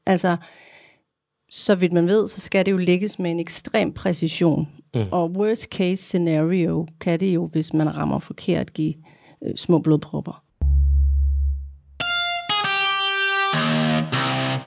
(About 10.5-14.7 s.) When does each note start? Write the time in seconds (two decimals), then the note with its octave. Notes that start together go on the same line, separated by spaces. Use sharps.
10.62 C#2
12.01 F5
12.50 G#4
12.64 G4
13.53 D#2
14.13 C2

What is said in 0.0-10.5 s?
Altså, så vidt man ved, så skal det jo lægges med en ekstrem præcision. Mm. Og worst case scenario kan det jo, hvis man rammer forkert, give øh, små blodpropper.